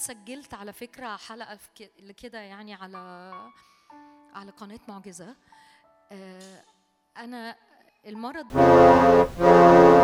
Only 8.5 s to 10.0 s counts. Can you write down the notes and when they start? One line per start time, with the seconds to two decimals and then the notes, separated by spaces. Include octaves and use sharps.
8.52 F2 C#3 F3
9.38 F2 C#3 F3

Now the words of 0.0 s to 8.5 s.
سجلت على فكرة حلقة كده يعني على على قناة معجزة. أنا المرض